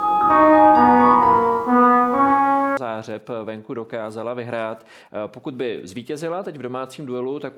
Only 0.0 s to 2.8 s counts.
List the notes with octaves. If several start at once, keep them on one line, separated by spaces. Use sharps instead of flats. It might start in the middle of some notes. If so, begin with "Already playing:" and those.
Already playing: G#5 D#6
D#6
D#4 C#6
G#5
B3 A#5
C#6
B5
A#5
A#3 B5
B3
C#4 C#6